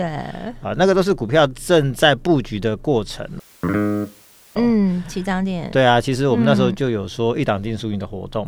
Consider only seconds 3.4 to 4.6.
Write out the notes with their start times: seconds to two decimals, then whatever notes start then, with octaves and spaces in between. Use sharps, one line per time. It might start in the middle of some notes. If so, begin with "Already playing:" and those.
3.63 F2
3.69 G2
3.74 G#2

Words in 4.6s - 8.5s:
嗯，起涨点。对啊，其实我们那时候就有说一档定输赢的活动。